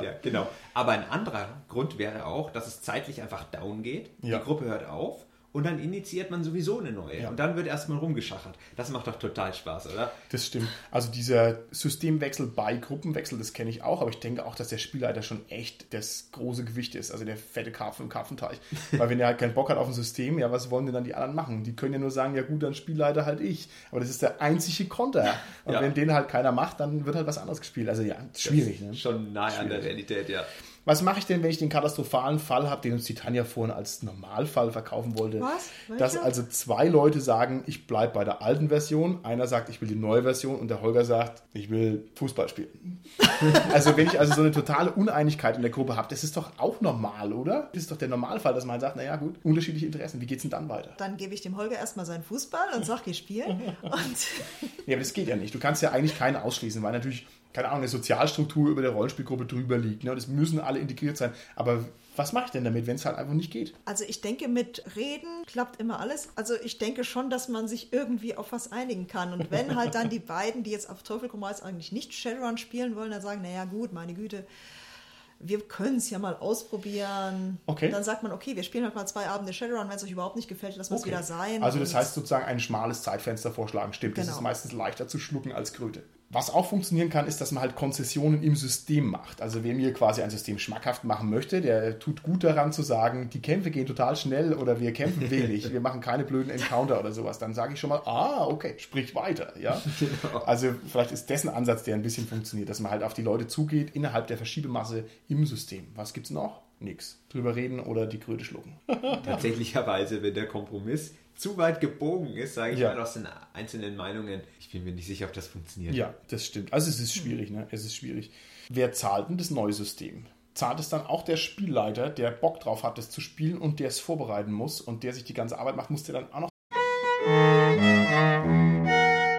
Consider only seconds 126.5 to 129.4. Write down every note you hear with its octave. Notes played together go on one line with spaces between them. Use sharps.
B4
D#3 A4
G#2 E5
D#3
E2 E3
A#4 F#5